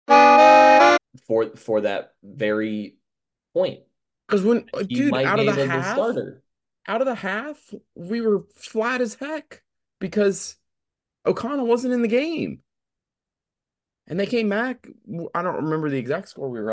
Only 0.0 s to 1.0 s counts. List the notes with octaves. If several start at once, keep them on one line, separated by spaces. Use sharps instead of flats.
B3 D4 G#5
C4 D#4
D4 F4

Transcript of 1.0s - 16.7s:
for for that very point. Because when, He dude, might out of the half, starter. out of the half, we were flat as heck because O'Connell wasn't in the game. And they came back. I don't remember the exact score we were